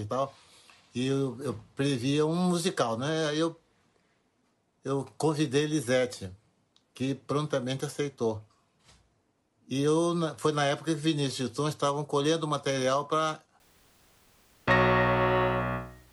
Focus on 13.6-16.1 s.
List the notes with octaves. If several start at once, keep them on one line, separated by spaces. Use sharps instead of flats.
B1 F#3 A#6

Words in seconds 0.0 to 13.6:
e tal, e eu, eu previa um musical, né? Aí eu, eu convidei Lisete que prontamente aceitou. E eu, foi na época que Vinícius e Tom estavam colhendo material para